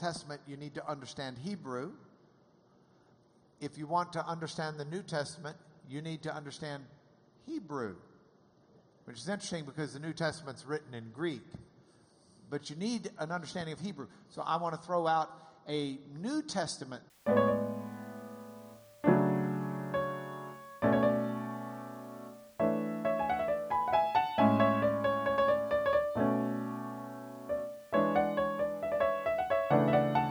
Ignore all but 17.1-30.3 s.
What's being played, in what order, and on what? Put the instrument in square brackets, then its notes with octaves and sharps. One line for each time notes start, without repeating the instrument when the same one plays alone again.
[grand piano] A2 G#3 B3 D5
C#5
D5
C#3 F#3 A3 D4
C#5
B2 A3 C#4 D5
C#5
D5
E3 A3 D4 C#5 E5
C#5 E5
G#5
F#5
E5
D5
G#5 B5
F#5
E5 G#5
F#5 A5
A2 G#3 C#4 E5 G#5
C#5 E5
D5
C#5
C#5
C#5
D5
D5
C#5
D5
B2 A3 C#4
D5
E3 G#3 D4 C#5 E5
D5 F#5
C#5
D5
E5
D5
C#5 E5
E5
F#5
C#5 E5
C#3 E3 A3 D4 D5 F#5
E5
D5 F#5
F#5 A5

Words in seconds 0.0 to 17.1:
Testament, you need to understand Hebrew. If you want to understand the New Testament, you need to understand Hebrew, which is interesting because the New Testament's written in Greek. But you need an understanding of Hebrew. So I want to throw out a New Testament